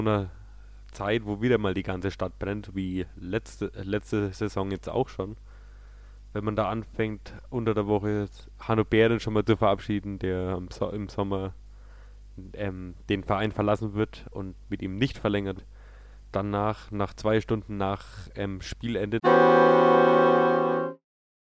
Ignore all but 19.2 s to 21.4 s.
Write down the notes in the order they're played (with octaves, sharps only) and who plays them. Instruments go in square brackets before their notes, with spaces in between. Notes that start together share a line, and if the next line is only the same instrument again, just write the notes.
[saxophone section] E3 B3 C#4 F#4 G4 C5